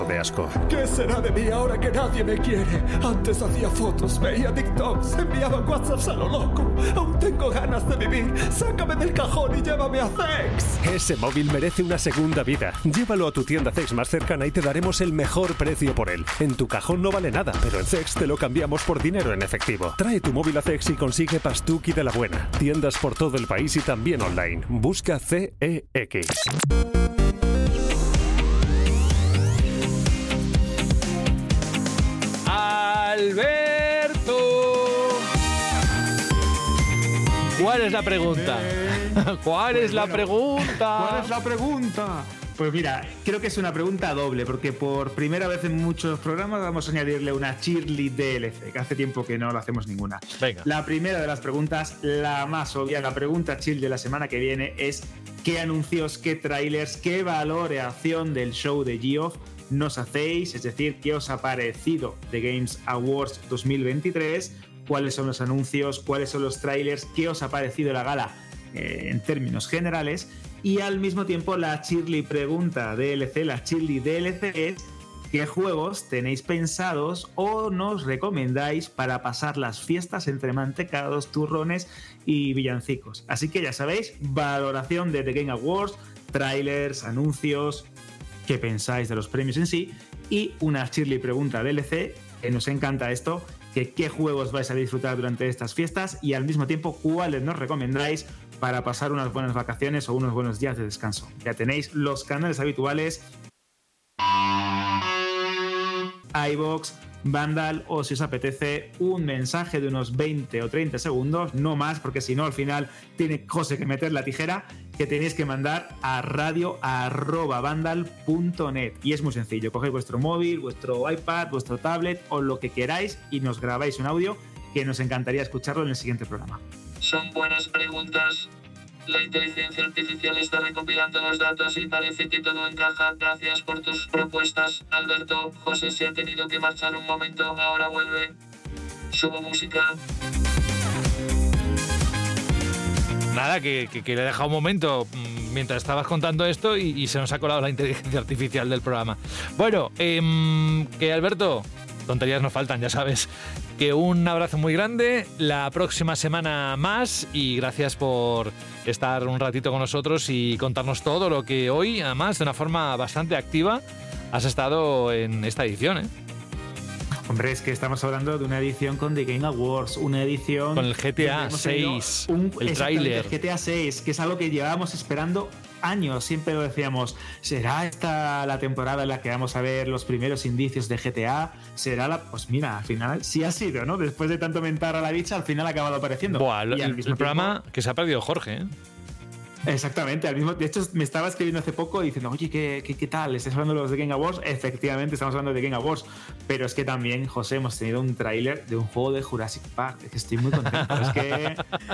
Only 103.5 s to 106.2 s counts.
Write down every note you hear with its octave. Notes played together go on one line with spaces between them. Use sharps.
G2
F#3